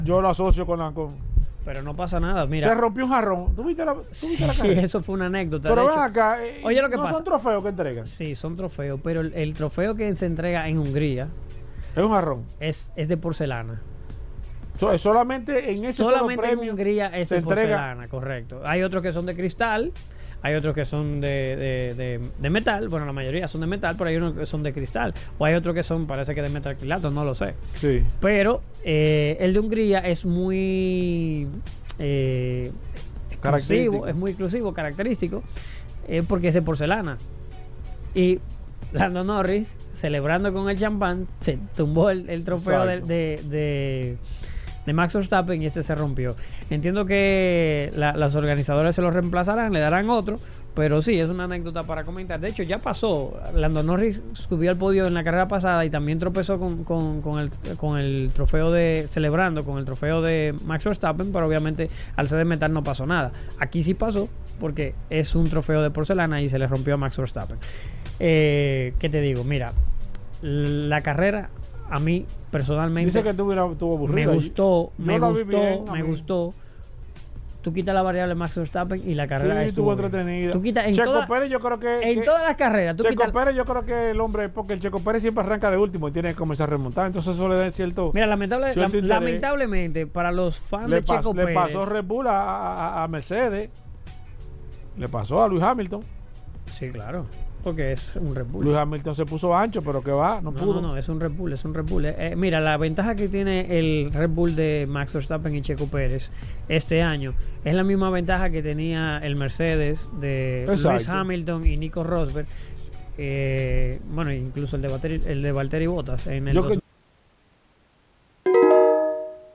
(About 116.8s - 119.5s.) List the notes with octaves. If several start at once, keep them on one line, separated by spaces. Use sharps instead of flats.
F#4
A#4
D#4
D#5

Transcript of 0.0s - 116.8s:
Yo, lo asocio con la. Pero no pasa nada, mira. Se rompió un jarrón. ¿Tú viste la, sí, eso fue una anécdota. Pero ven acá. Eh, Oye, lo que pasa. son trofeos que entregan? Sí, son trofeos, pero el, trofeo que se entrega en Hungría. Es un jarrón. Es, es de porcelana. So- es solamente en ese solo Solamente en Hungría es se entrega. porcelana, correcto. Hay otros que son de cristal, hay otros que son de, de- de- de metal, bueno, la mayoría son de metal, pero hay unos que son de cristal. O hay otros que son, parece que de metacrilato, no lo sé. Sí. Pero eh, el de Hungría es muy eh, exclusivo, es muy exclusivo, característico, eh, porque es de porcelana. Y Lando Norris, celebrando con el champán, se tumbó el, el trofeo de. De, Max Verstappen y este se rompió. Entiendo que la- las organizadoras se lo reemplazarán, le darán otro, pero sí, es una anécdota para comentar. De hecho, ya pasó. Lando Norris subió al podio en la carrera pasada y también tropezó con el, con el trofeo de. celebrando con el trofeo de Max Verstappen, pero obviamente al ser de metal no pasó nada. Aquí sí pasó, porque es un trofeo de porcelana y se le rompió a Max Verstappen. Eh, ¿Qué te digo? Mira, la carrera a mí personalmente Dice que estuvo me gustó, Yo me gustó, bien, me gustó. tú quitas la variable Max Verstappen y la carrera Sí, estuvo entretenida. Tú quitas en, Checo toda- Pérez yo creo que... en que- todas las carreras, tú Checo. Pérez yo creo que el hombre, porque el Checo Pérez siempre arranca de último y tiene que comenzar a remontar, entonces eso le da cierto... Mira, lamentable, cierto lamentablemente para los fans le, de pas- Checo le Pérez. pasó Red Bull a, a- a Mercedes, le pasó a Luis Hamilton. Sí, claro, porque es un Red Bull. Luis Hamilton se puso ancho, pero que va, no, No, pudo. no, no, es un Red Bull, es un Red Bull. Eh, eh, mira, la ventaja que tiene el Red Bull de Max Verstappen y Checo Pérez este año es la misma ventaja que tenía el Mercedes de Lewis Exacto. Hamilton y Nico Rosberg. Eh, bueno, incluso el de Valtteri, el de Valtteri Bottas en el Yo que- yo